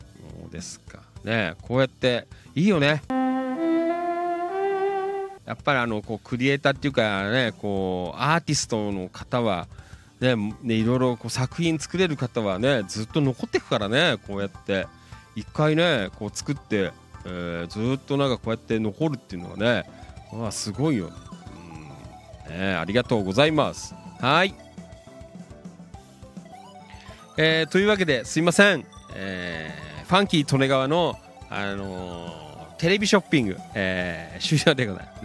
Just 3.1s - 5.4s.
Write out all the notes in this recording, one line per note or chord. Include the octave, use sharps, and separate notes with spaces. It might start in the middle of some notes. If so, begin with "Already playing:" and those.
Already playing: C4
E4
F4
G4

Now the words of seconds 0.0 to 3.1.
そうですか。ねこうやって、いいよね。